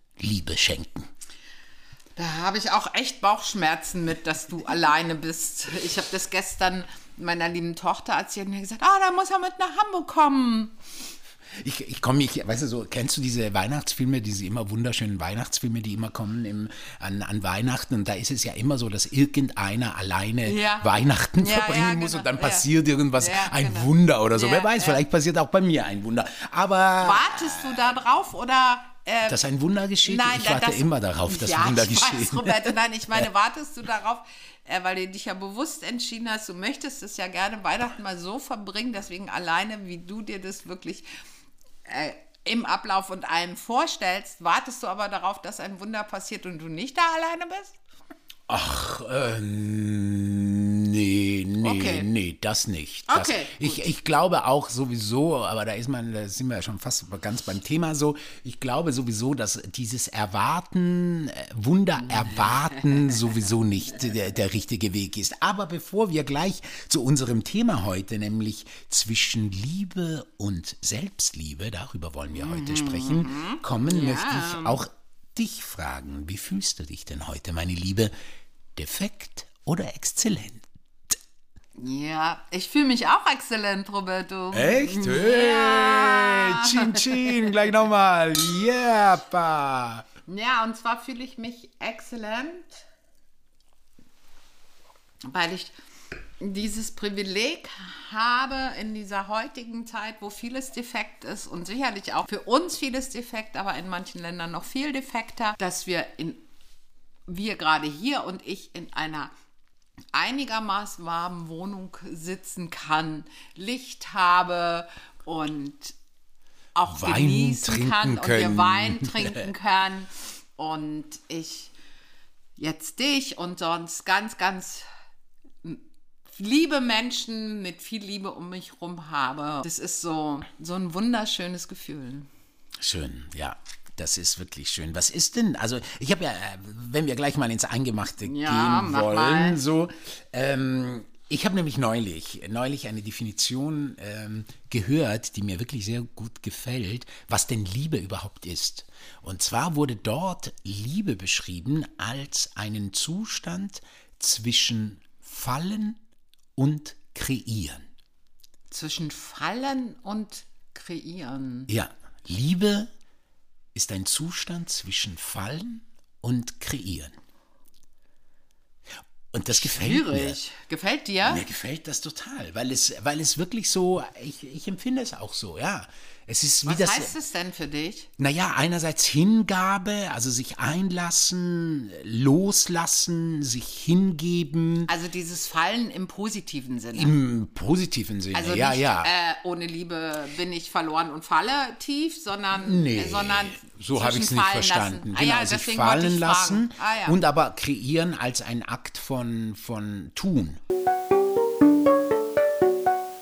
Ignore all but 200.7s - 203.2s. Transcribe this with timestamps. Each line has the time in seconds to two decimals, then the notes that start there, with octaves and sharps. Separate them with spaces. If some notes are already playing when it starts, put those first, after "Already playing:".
Already playing: F#4
200.87 F#5
201.11 G4
201.36 A#4
201.61 D4
201.86 C#5
202.11 A4
202.37 D5
202.62 F#4
202.86 F#5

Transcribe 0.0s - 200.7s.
Liebe schenken. Da habe ich auch echt Bauchschmerzen mit, dass du alleine bist. Ich habe das gestern meiner lieben Tochter erzählt und gesagt, ah, da muss er mit nach Hamburg kommen. Ich, ich komme nicht, weißt du so, kennst du diese Weihnachtsfilme, diese immer wunderschönen Weihnachtsfilme, die immer kommen im, an, an Weihnachten und da ist es ja immer so, dass irgendeiner alleine Ja. Weihnachten Ja, verbringen ja, muss genau, und dann passiert irgendwas, ein genau. Wunder oder so. Wer weiß, vielleicht passiert auch bei mir ein Wunder. Aber Wartest du da drauf oder... Äh, dass ein Wunder geschieht, Nein, ich warte das- immer darauf, dass ja, Wunder ich geschehen. Weiß, Roberto, nein, ich meine, wartest du darauf, äh, weil du dich ja bewusst entschieden hast, du möchtest es ja gerne Weihnachten mal so verbringen, deswegen alleine, wie du dir das wirklich äh, im Ablauf und allem vorstellst, wartest du aber darauf, dass ein Wunder passiert und du nicht da alleine bist? Ach, äh, nee, nee, Okay. nee, das nicht. Das, Okay, ich, ich glaube auch sowieso, aber da ist man, da sind wir ja schon fast ganz beim Thema so. Ich glaube sowieso, dass dieses Erwarten, äh, Wunder erwarten sowieso nicht der, der richtige Weg ist. Aber bevor wir gleich zu unserem Thema heute, nämlich zwischen Liebe und Selbstliebe, darüber wollen wir heute sprechen, kommen, möchte ich auch dich fragen. Wie fühlst du dich denn heute, meine Liebe? Defekt oder exzellent? Ja, ich fühle mich auch exzellent, Roberto. Echt? Ja. Chin chin, gleich nochmal. Yeah, pa. Ja, und zwar fühle ich mich exzellent, weil ich dieses Privileg habe in dieser heutigen Zeit, wo vieles defekt ist und sicherlich auch für uns vieles defekt, aber in manchen Ländern noch viel defekter, dass wir in wir gerade hier und ich in einer einigermaßen warmen Wohnung sitzen kann, Licht habe und auch Wein genießen trinken kann und können. wir Wein trinken können und ich jetzt dich und sonst ganz, ganz liebe Menschen mit viel Liebe um mich rum habe. Das ist so, so ein wunderschönes Gefühl. Schön, ja. Das ist wirklich schön. Was ist denn, also ich habe ja, äh, wenn wir gleich mal ins Eingemachte Ja, gehen wollen, mal. so, ähm, ich habe nämlich neulich, neulich eine Definition ähm, gehört, die mir wirklich sehr gut gefällt, was denn Liebe überhaupt ist. Und zwar wurde dort Liebe beschrieben als einen Zustand zwischen Fallen und Kreieren. Zwischen Fallen und Kreieren. Ja, Liebe ist ein Zustand zwischen Fallen und Kreieren. Und das gefällt Schwierig. Gefällt dir? mir. Mir gefällt das total, weil es, weil es wirklich so, ich, ich empfinde es auch so, ja. Es ist wie Was das. heißt es denn für dich? Naja, einerseits Hingabe, also sich einlassen, loslassen, sich hingeben, Also dieses Fallen im positiven Sinne. im positiven Sinne, also ja, nicht, ja. Äh, ohne Liebe bin ich verloren und falle tief, sondern, Nee, äh, sondern so habe ich es nicht fallen verstanden. Lassen. Genau, ah, ja, sich fallen lassen. Ah, ja. und aber kreieren als ein Akt von, von tun.